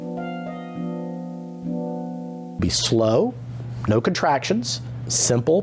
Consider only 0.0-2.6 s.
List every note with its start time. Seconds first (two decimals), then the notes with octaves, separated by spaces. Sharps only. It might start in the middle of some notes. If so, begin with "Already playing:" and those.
Already playing: F3 B3 D4
0.17 F5
0.46 D#5
0.75 F3 B3 D4
1.62 F3 B3 D4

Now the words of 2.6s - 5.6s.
be slow, no contractions, simple